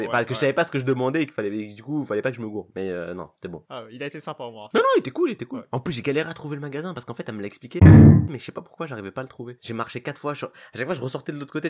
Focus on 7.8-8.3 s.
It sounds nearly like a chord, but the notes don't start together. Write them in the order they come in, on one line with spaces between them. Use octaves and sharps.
F#2 D#3 A2 D3